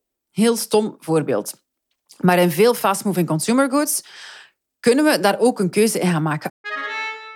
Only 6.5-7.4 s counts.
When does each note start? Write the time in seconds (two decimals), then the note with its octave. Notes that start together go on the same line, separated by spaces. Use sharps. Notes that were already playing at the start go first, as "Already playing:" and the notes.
6.65 G#4
6.71 D#5
6.76 C#4
6.82 G#4
6.87 A4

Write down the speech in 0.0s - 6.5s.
Heel stom voorbeeld. Maar in veel fast-moving consumer goods kunnen we daar ook een keuze in gaan maken.